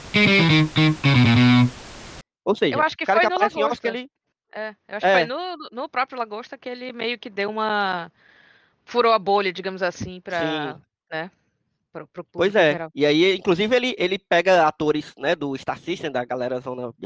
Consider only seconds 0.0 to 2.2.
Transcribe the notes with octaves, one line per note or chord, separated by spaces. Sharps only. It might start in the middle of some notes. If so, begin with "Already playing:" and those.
G#3
G3
E3
D#3
D#3
C#3
B2
A#2
B2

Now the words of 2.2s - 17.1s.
Ou seja, Eu acho que o cara foi que no aparece em Oscar, ele. É, eu acho que É. foi no, no próprio Lagosta que ele meio que deu uma. furou a bolha, digamos assim, pra. Sim. Né? Pro, pro Pois é. geral. E aí, inclusive, ele, ele pega atores né, do Star System, da galera zona de